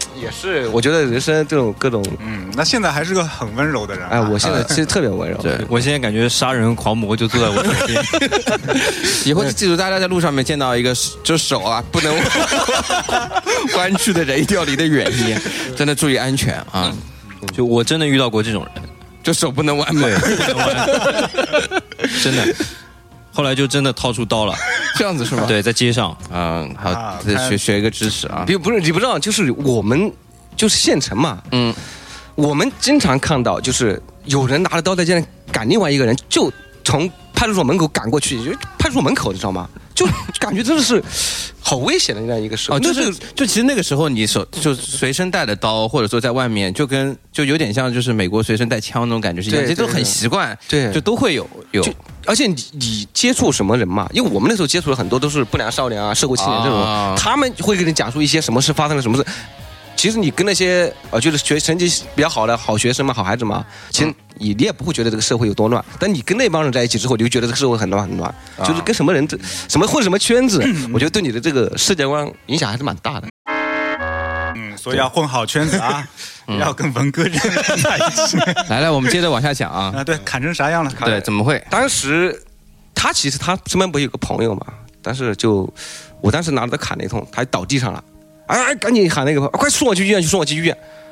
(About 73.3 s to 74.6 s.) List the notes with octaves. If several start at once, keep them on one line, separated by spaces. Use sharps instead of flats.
C#4 D#4 A4 D#5 C6
E2 C#5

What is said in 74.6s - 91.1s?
嗯，所以要混好圈子啊，要跟文哥这样的人在一起来来，我们接着往下讲啊，啊。对，砍成啥样了？对，怎么会？当时他其实他身边不是有个朋友嘛，但是就我当时拿着他砍了一通，他倒地上了，哎，赶紧喊那个朋友，快送我去医院，去送我去医院。